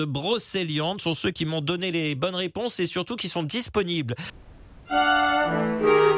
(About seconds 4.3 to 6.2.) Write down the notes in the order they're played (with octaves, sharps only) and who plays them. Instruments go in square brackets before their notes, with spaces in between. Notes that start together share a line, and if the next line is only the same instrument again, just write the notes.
[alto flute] D4 [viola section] F5 F#5
[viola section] E3 A3
[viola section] D#3 G4 A#4 [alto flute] G#4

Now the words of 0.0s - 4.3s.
Brocéliande sont ceux qui m'ont donné les bonnes réponses et surtout qui sont disponibles.